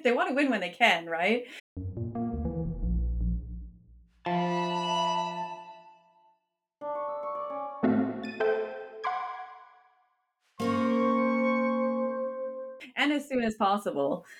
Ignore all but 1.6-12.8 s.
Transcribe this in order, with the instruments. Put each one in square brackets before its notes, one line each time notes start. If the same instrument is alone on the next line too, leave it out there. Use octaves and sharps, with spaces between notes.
[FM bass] F#2
A#2
A#3
D2
E3
F1
A#1
A#1
[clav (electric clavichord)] F3 [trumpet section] D4 B5 [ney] E5 [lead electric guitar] A5
[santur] D4
C#6
E6
C#6
D5
C#4
[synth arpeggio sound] A2 A3 C4 F#4 E5 F5
A6 D#7
A4 C5 E5 G5
F#5 B5 C6 D6 G#6
[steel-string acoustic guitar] A#3 C#4 A#4 [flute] C5 [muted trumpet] C#6